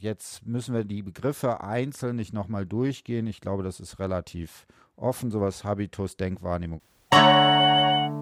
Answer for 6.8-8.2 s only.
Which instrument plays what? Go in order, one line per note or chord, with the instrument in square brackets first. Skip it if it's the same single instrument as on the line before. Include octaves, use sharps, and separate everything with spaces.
[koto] D3 A3 [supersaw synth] C#5 A#5 [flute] F#5 [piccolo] F#7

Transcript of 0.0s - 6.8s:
jetzt müssen wir die Begriffe einzeln nicht nochmal durchgehen. Ich glaube, das ist relativ offen. Sowas Habitus, Denkwahrnehmung